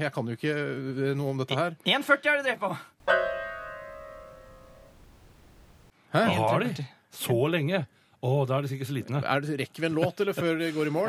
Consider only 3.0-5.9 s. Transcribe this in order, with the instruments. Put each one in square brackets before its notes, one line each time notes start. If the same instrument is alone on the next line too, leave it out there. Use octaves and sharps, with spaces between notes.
[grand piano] C5 C#5 D#5 E5 F#6 G6